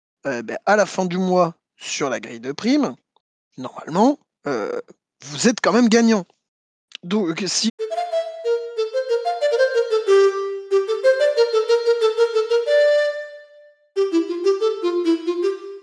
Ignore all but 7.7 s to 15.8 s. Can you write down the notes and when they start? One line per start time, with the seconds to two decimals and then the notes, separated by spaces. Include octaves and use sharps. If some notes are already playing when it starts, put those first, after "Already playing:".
7.79 A4
7.90 E5
7.96 F5
8.12 E5
8.44 A#4
8.77 A4
8.94 C5
9.09 A#4
9.25 F5
9.41 D5
9.51 A#4
9.58 C5
9.74 A#4
9.91 A4
10.07 G4
10.71 G4
10.88 A4
11.04 C5
11.20 D5
11.37 A#4
11.53 A4
11.68 A#4
11.86 A#4
12.01 A4
12.18 A#4
12.34 A4
12.50 A#4
12.67 D5
13.96 G4
14.12 E4
14.28 F4
14.44 G4
14.61 A4
14.82 F4
15.05 E4
15.26 F4
15.43 G4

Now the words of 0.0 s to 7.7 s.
euh, ben, à la fin du mois sur la grille de prime, normalement, euh, vous êtes quand même gagnant. Donc s'il